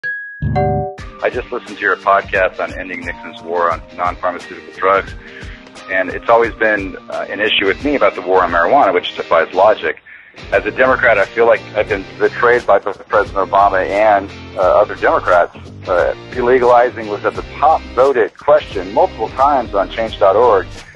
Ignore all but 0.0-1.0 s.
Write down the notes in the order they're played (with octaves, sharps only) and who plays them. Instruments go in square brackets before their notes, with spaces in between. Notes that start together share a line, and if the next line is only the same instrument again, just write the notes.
[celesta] G#6
[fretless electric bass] D2 G#2 B2
[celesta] G4 D5 F#5